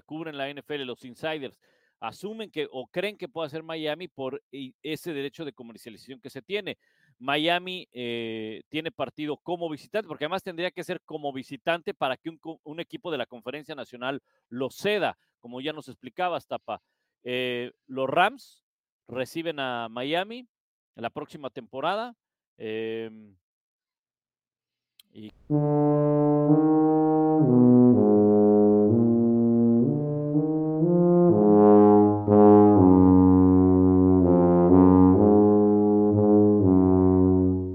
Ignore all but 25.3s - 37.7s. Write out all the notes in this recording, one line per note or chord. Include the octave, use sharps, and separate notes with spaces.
D3
D#3
B2
G#2
A#2
D3
D#3
F3
G#2
G#2
F#2
F2
F#2
G#2
G#2
F#2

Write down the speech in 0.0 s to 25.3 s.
cubren la NFL, los insiders, asumen que o creen que pueda ser Miami por i- ese derecho de comercialización que se tiene. Miami eh, tiene partido como visitante, porque además tendría que ser como visitante para que un, equipo de la Conferencia Nacional lo ceda, como ya nos explicabas, Tapa. eh, los Rams reciben a Miami en la próxima temporada. em, ¿Y